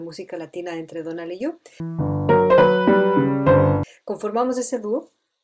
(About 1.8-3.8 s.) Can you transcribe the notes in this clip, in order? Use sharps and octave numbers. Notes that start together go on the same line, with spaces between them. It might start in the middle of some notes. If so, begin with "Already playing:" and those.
Already playing: E3
G1
F#3 A#4
C5
F#3 B4
G3
C#3
G1 C5